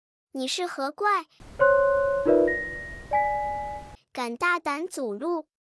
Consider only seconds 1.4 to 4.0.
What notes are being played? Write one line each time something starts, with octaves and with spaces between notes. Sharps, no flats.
C5 C#5 C6 F#6
D#4 F4 A#4 B4 D5 E5
A#6
D5 G#5 B6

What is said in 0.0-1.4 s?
你是何怪，